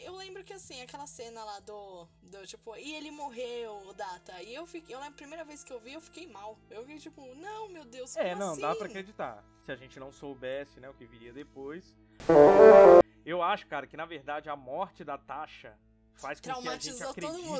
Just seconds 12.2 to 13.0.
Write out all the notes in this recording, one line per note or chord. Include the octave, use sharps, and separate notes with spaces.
E3
D3
G3
A3
G3
F3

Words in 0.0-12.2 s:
Eu lembro que assim, aquela cena lá do. do tipo, e ele morreu, o Data. E eu fiquei. Eu lembro, a primeira vez que eu vi, eu fiquei mal. Eu fiquei tipo, não, meu Deus, É, não, assim? dá pra acreditar. Se a gente não soubesse, né, o que viria depois.